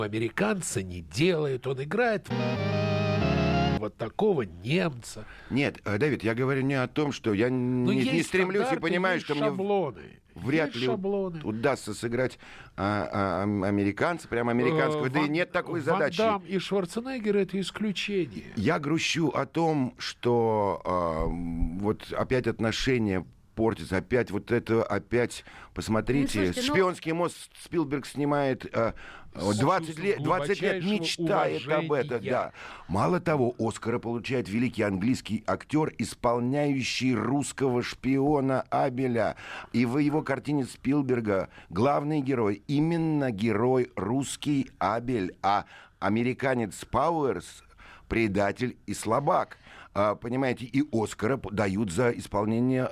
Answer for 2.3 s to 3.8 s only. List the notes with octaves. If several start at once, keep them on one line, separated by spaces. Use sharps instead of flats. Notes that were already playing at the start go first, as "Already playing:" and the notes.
Already playing: B2 G3 A#3
D#5
G#2 D#3 G3 D5
D#5
D#2 C#3 F3 G#3 E5
E5
F5